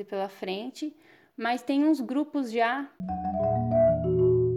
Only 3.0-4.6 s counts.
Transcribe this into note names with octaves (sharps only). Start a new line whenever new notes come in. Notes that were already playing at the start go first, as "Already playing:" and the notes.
Already playing: F#3
E2 F#5
G3 F#5
E5
A#2 F#5
A#3
E2 E5
E3
A#2 F#4
A#2 F#4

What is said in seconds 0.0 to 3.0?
pela frente, mas tem uns grupos já